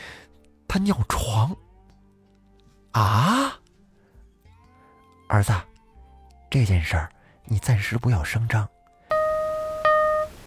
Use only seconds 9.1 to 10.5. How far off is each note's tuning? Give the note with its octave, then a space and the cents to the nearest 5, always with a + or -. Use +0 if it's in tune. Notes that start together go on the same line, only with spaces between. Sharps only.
D#5 +0
D#5 -20